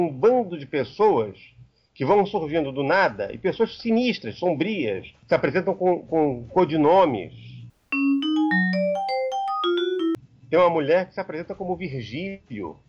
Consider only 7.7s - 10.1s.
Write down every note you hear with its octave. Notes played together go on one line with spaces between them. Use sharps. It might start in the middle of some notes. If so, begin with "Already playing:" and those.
C#4
D#4
G#5
F#3
D5
G5
C5
G5
D#6
F4
F#4
E4